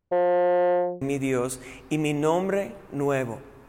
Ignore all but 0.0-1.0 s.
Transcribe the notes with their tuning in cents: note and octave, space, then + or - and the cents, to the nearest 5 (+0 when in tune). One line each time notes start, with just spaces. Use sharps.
F3 +30